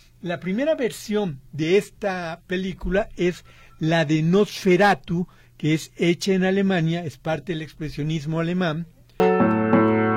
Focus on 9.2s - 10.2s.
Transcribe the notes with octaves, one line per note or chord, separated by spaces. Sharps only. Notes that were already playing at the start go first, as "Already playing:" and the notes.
Already playing: F#3 A4
A2
A2